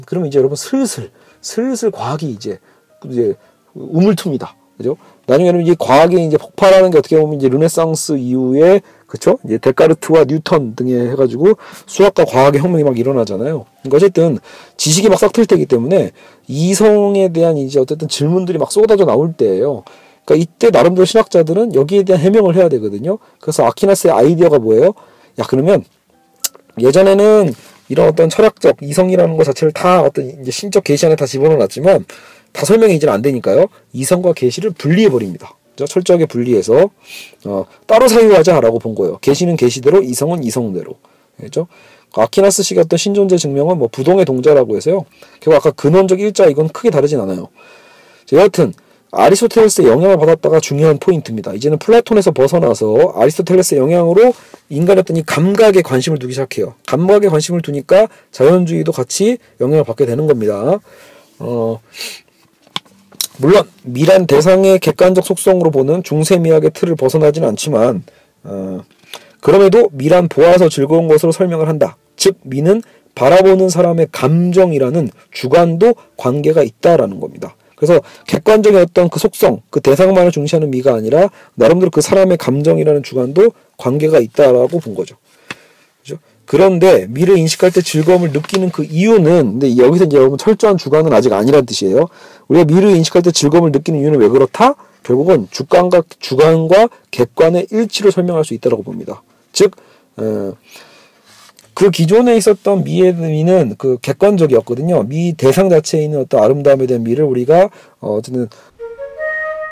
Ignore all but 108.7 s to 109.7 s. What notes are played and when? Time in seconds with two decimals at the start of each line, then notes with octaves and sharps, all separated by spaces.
108.79 A#4
108.98 C#5
109.17 D#5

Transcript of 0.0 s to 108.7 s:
그러면 이제 여러분 슬슬 슬슬 과학이 이제 이제 우물틉니다. 그죠? 나중에 여러분 이 과학이 이제 폭발하는 게 어떻게 보면 이제 르네상스 이후에 그쵸? 이제 데카르트와 뉴턴 등에 해가지고 수학과 과학의 혁명이 막 일어나잖아요. 그러니까 어쨌든 지식이 막 싹틀 때이기 때문에 이성에 대한 이제 어쨌든 질문들이 막 쏟아져 나올 때예요. 그러니까 이때 나름대로 신학자들은 여기에 대한 해명을 해야 되거든요. 그래서 아키나스의 아이디어가 뭐예요? 야 그러면 예전에는 이런 어떤 철학적 이성이라는 것 자체를 다 어떤 이제 신적 계시 안에 다 집어넣어놨지만 다 설명이 이제는 안 되니까요. 이성과 계시를 분리해 버립니다. 철저하게 분리해서 어, 따로 사유하자라고 본 거예요. 계시는 계시대로 이성은 이성대로. 그죠? 아키나스 씨가 어떤 신존재 증명은 뭐 부동의 동자라고 해서요. 결국 아까 근원적 일자 이건 크게 다르진 않아요. 여하튼 아리스토텔레스의 영향을 받았다가 중요한 포인트입니다. 이제는 플라톤에서 벗어나서 아리스토텔레스의 영향으로 인간의 어떤 이 감각에 관심을 두기 시작해요. 감각에 관심을 두니까 자연주의도 같이 영향을 받게 되는 겁니다. 어, 물론 미란 대상의 객관적 속성으로 보는 중세미학의 틀을 벗어나지는 않지만 어, 그럼에도 미란 보아서 즐거운 것으로 설명을 한다. 즉 미는 바라보는 사람의 감정이라는 주관도 관계가 있다라는 겁니다. 그래서 객관적인 어떤 그 속성, 그 대상만을 중시하는 미가 아니라 나름대로 그 사람의 감정이라는 주관도 관계가 있다라고 본 거죠. 그죠? 그런데 미를 인식할 때 즐거움을 느끼는 그 이유는 근데 여기서 이제 여러분 철저한 주관은 아직 아니란 뜻이에요. 우리가 미를 인식할 때 즐거움을 느끼는 이유는 왜 그렇다? 결국은 주관과 주관과 객관의 일치로 설명할 수 있다고 봅니다. 즉 어, 그 기존에 있었던 미의 미는 그 객관적이었거든요. 미 대상 자체에 있는 어떤 아름다움에 대한 미를 우리가 어, 어쨌든